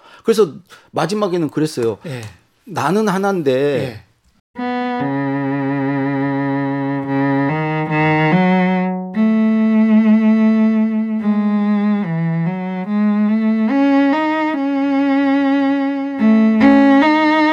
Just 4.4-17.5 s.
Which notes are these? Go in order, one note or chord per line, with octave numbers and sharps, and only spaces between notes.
B3
C#3
C#3
D#3
D#3
F#3
A3
G#3
E3
F#3
G#3
A3
C#4
D#4
C#4
A3
C#4
D#4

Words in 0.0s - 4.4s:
그래서 마지막에는 그랬어요. 예. 나는 하나인데 예.